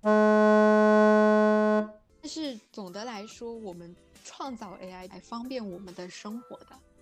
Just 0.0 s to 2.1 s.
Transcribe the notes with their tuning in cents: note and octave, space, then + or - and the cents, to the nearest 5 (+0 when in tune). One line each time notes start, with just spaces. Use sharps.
G#3 +45